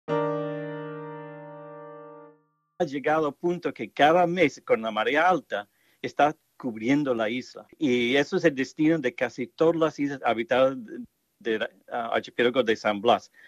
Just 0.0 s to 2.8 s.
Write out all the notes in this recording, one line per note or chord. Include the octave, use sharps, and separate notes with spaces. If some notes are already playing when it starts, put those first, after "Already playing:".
D#3 D4 A#4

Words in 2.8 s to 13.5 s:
ha llegado al punto que cada mes con la marea alta está cubriendo la isla. Y eso es el destino de casi todas las islas habitadas del ah, archipiélago de San Blas.